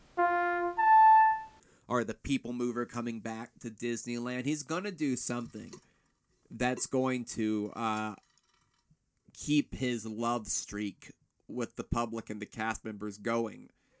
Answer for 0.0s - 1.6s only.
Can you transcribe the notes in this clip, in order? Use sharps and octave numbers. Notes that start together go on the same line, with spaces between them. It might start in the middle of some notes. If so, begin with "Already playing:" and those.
F4
A5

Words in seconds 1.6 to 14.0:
or the People Mover coming back to Disneyland. He's gonna do something that's going to uh, keep his love streak with the public and the cast members going.